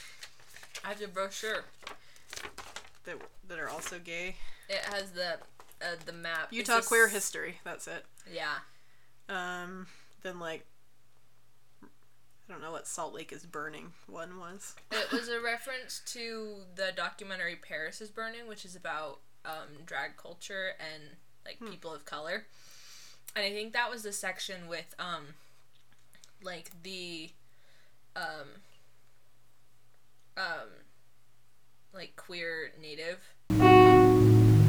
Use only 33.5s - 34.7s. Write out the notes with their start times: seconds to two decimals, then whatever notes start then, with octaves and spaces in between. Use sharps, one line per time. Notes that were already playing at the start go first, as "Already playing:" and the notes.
Already playing: A2 F#3 D#4
33.60 C4 F#4
33.90 C4
34.20 A2
34.51 D#3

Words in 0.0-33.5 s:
I have the brochure. that that are also gay. It has the uh, the map. Utah queer s- history. That's it. Yeah. Um, then like I don't know what Salt Lake is burning one was. It was a reference to the documentary Paris is Burning, which is about um, drag culture and like people of color. And I think that was the section with um like the um um like queer native